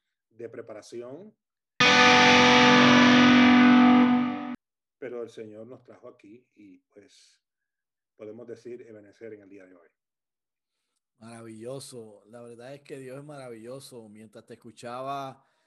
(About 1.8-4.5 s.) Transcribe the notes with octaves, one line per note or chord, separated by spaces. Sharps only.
B3 D4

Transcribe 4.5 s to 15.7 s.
pero el Señor nos trajo aquí y pues podemos decir Ebenecer en el día de hoy. Maravilloso, la verdad es que Dios es maravilloso. Mientras te escuchaba,